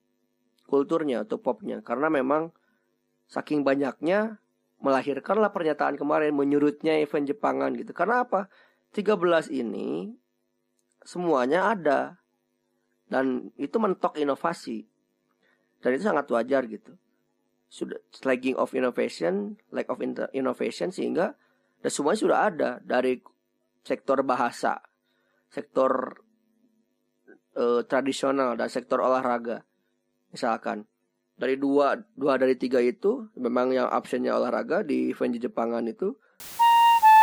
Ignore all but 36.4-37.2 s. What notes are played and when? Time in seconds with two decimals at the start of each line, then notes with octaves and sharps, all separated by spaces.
36.59 A#5
37.02 A5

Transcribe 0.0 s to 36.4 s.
kulturnya atau popnya karena memang saking banyaknya melahirkanlah pernyataan kemarin menyurutnya event Jepangan gitu. Karena apa? 13 ini semuanya ada dan itu mentok inovasi dan itu sangat wajar gitu sudah lagging of innovation lack of innovation sehingga dan semuanya sudah ada dari sektor bahasa sektor uh, tradisional dan sektor olahraga misalkan dari dua dua dari tiga itu memang yang absennya olahraga di event di Jepangan itu